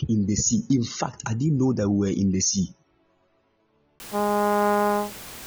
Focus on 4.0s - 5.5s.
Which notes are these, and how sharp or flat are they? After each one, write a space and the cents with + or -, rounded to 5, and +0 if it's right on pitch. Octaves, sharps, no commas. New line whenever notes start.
G#3 -10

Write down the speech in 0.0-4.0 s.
in the sea. In fact, I didn't know that we were in the sea